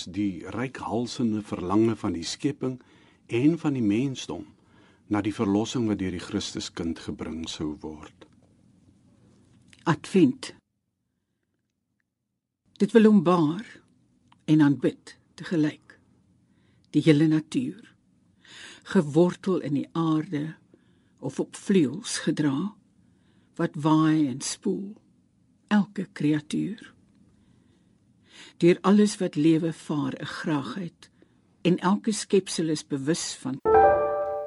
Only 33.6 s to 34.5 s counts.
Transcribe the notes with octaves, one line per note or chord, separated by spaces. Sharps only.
A4
G5
D5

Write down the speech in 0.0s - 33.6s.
die rykhalsende verlange van die skepping en van die mensdom na die verlossing wat deur die Christuskind gebring sou word. Advent. Dit wil hom baar en aanbid te gelyk. Die hele natuur gewortel in die aarde of op vleuels gedra wat waai en spoel elke kreatuur deur alles wat lewe vaar 'n graagheid en elke skepsel is bewus van